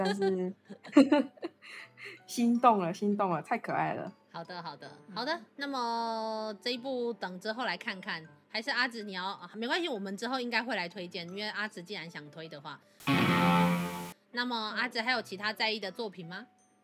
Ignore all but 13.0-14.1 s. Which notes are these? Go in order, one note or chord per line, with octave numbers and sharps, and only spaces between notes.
C#3
F2
A#2
F#2
F2